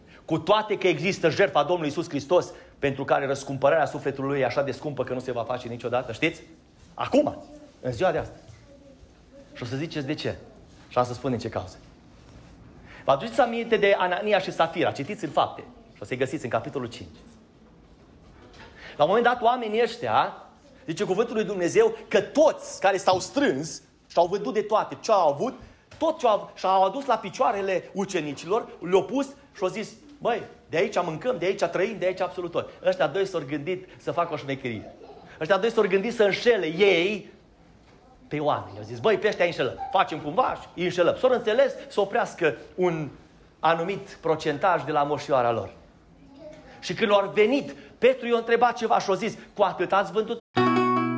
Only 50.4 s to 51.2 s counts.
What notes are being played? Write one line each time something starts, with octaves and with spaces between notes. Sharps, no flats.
B2 F#4
E4
F#4
E4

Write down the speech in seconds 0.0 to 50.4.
cu toate că există jertfa Domnului Isus Hristos, pentru care răscumpărarea sufletului lui e așa de scumpă că nu se va face niciodată, știți? Acum, în ziua de astăzi. Și o să ziceți de ce. Și am să spun din ce cauze. Vă aduceți aminte de Anania și Safira, citiți în fapte. Și o să-i găsiți în capitolul 5. La un moment dat, oamenii ăștia, zice cuvântul lui Dumnezeu, că toți care s-au strâns și au văzut de toate ce au avut, tot ce au, și-au adus la picioarele ucenicilor, le-au pus și au zis, băi, de aici mâncăm, de aici trăim, de aici absolut tot. Ăștia doi s-au gândit să facă o șmecherie. Ăștia doi s-au gândit să înșele ei pe oameni. Au zis, băi, pe ăștia înșelăm. Facem cumva și îi înșelăm. S-au înțeles să oprească un anumit procentaj de la moșioara lor. Și când au venit, Petru i-a întrebat ceva și a zis, cu atât ați vândut